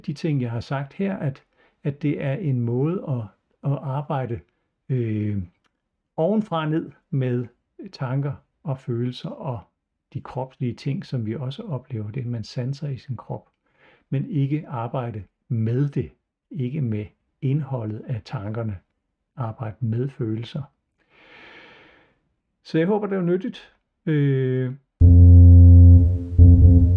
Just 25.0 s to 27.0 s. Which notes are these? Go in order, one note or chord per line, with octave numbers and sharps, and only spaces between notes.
F2
F2
F2